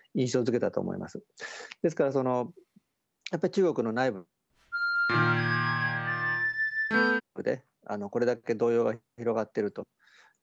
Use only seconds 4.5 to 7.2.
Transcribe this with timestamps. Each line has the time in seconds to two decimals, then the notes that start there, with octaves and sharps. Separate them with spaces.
4.73 F6
5.09 A#2 D#3
5.36 G#6
6.06 A6
6.91 A3 B3 G6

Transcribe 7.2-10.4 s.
であのこれだけ動揺が広がっていると